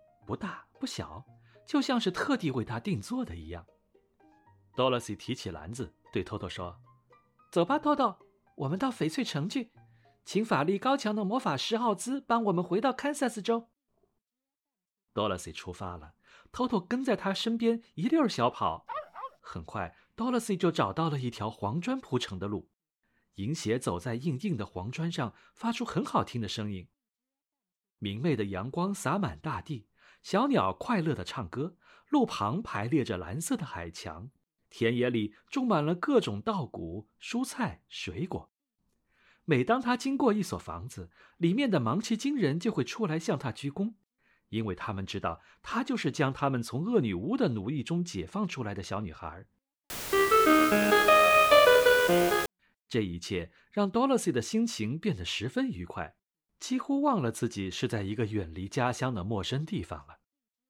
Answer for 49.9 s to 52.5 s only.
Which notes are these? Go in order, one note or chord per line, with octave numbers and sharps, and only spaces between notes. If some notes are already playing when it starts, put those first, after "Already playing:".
G4
A4
D#4
G#3
G#4
D#5
D5
B4
B4
F3
G#4